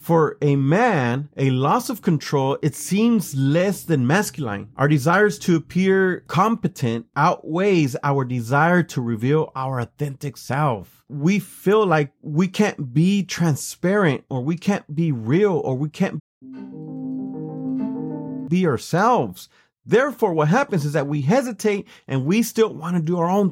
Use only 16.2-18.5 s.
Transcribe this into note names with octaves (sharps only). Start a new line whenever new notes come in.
C3
G3
D#3
C4
C3
G3
D#3
C4
C3
A3
D#3
D4
C3